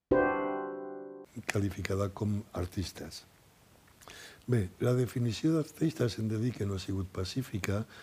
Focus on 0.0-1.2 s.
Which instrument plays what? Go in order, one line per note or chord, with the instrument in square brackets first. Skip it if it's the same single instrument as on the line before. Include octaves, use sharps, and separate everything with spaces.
[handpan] D4 E4 F#4 G4 B4 C5